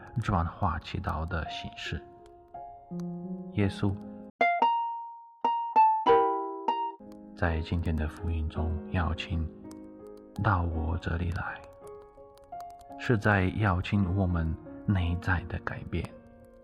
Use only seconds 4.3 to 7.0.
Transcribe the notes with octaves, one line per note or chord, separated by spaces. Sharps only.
F5
A#5
A#5
A5
E4 G4 A#4 B5
A#5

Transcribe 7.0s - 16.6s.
在今天的福音中，邀请到我这里来，是在邀请我们内在的改变，